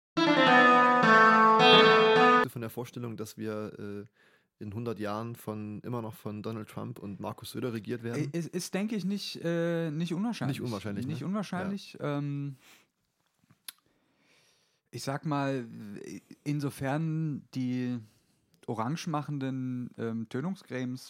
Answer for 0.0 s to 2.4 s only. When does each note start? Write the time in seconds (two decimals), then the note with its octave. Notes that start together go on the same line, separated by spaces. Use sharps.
0.17 E4
0.27 D4
0.37 C4
0.47 B3
1.03 A3
1.59 B3
1.73 G#3
1.78 A3
2.16 B3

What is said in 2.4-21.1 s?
du von der Vorstellung, dass wir äh, in 100 Jahren von immer noch von Donald Trump und Markus Söder regiert werden? Ist, ist denke ich, nicht, äh, nicht unwahrscheinlich. Nicht unwahrscheinlich, Nicht ne? unwahrscheinlich. Ähm, ich sag mal, insofern die orange machenden ähm, Tönungscremes